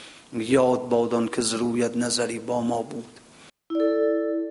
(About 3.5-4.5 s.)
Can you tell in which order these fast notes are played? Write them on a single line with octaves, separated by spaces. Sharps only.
E4 D5 A4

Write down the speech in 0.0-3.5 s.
یاد بادان که ضروریت نظری با ما بود.